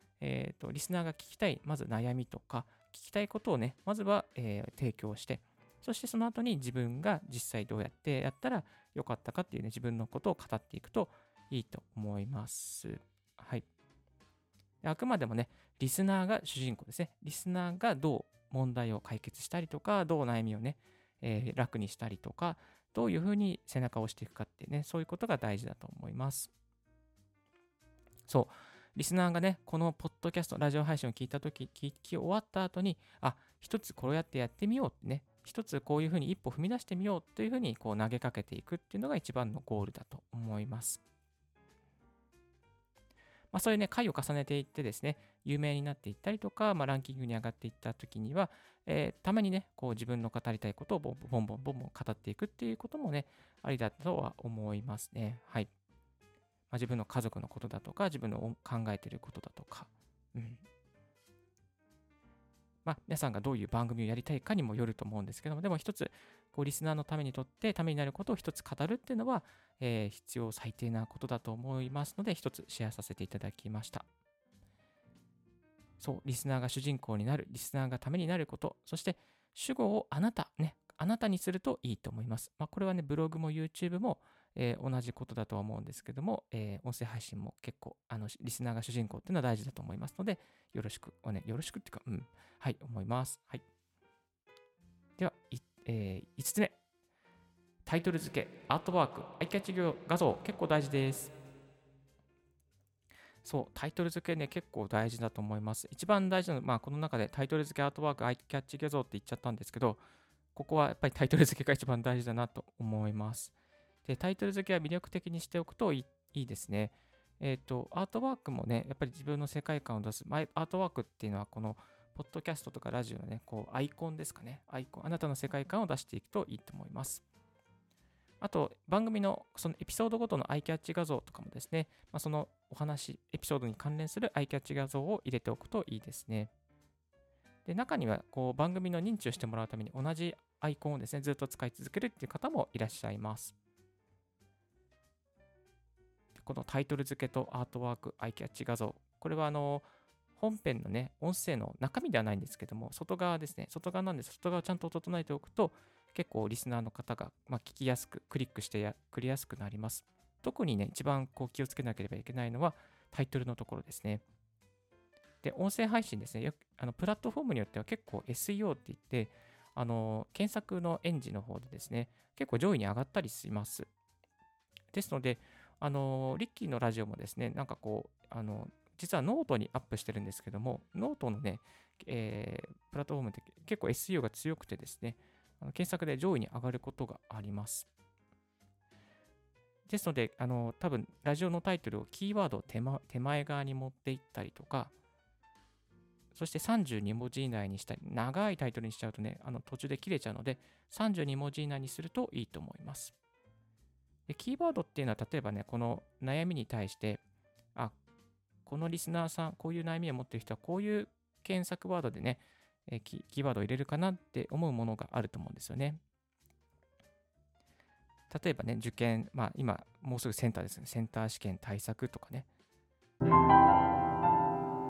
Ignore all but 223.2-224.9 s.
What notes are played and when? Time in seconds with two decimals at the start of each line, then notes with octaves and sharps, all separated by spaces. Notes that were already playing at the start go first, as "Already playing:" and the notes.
Already playing: E2 C3 E3
223.31 A5 C6
223.49 G5 B5
223.68 F5 A5
224.23 F5 A5